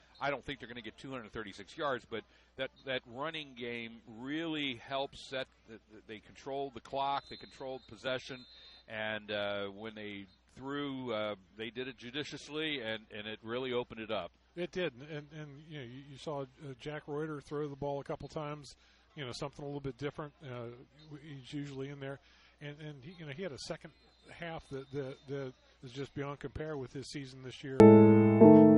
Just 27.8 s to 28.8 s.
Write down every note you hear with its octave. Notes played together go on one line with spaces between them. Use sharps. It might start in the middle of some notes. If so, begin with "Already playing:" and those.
Already playing: A2 G#3 A4
D#3 A3